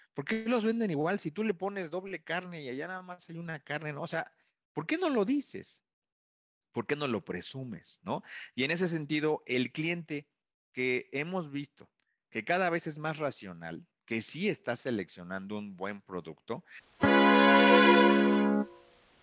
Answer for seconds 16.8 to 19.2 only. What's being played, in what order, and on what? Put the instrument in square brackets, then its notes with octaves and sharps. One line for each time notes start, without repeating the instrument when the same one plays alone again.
[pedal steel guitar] G#3 C#4 [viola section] F4 B4 C#5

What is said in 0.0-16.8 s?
¿por qué los venden igual si tú le pones doble carne y allá nada más hay una carne, ¿no? O sea, ¿por qué no lo dices? ¿Por qué no lo presumes, no? Y en ese sentido, el cliente que hemos visto que cada vez es más racional, que sí está seleccionando un buen producto